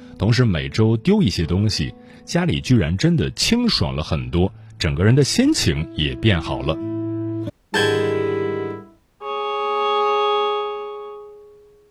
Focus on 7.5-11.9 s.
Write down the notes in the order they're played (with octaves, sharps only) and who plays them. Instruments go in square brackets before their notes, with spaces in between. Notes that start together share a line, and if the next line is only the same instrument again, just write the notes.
[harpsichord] G#2 D3 D#3 [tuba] G3 [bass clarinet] E4 [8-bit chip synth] A5 G6 G#6
[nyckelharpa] G#4 C#5